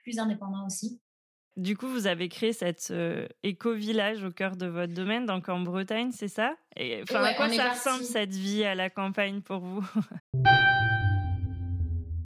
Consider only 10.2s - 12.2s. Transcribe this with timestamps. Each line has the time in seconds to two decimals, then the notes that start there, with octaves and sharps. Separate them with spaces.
10.34 C3
10.45 B2 G5
10.80 A2
11.01 G2
11.24 F2
11.46 F2
11.80 E2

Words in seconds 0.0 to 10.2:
plus indépendants aussi. Du coup, vous avez créé cet euh, éco-village au cœur de votre domaine, donc en Bretagne, c'est ça? Et, enfin, À quoi ça ressemble cette vie à la campagne pour vous?